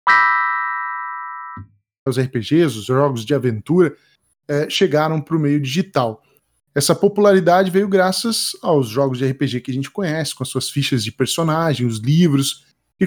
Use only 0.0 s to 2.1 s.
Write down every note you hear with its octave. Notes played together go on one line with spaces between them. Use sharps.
B5 D6 E6 G6 A#6 B6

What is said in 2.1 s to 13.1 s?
os RPGs, os jogos de aventura, é, chegaram para o meio digital. Essa popularidade veio graças aos jogos de RPG que a gente conhece, com as suas fichas de personagem, os livros, que